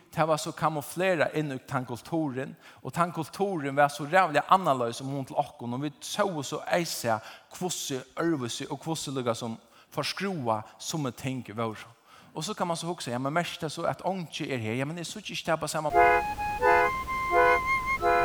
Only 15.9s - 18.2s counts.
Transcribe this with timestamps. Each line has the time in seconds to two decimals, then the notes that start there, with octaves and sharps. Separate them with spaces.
15.91 F4 G#4 B4 F5
16.14 G#5
16.38 G#5
16.60 F4 G#4 B4 A5
16.84 C6
17.06 C6
17.30 F4 G#4 B4
17.99 F4 G#4 B4 E6